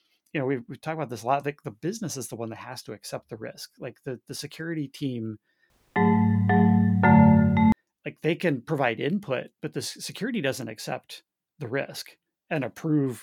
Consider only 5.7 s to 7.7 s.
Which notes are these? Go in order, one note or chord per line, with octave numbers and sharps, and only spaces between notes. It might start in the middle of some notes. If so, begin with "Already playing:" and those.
G#2 F#3 A3
G#2 F#3 A3
F#2 D3 F#3 A3
A3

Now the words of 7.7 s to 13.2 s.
like they can provide input, but the security doesn't accept the risk and approve.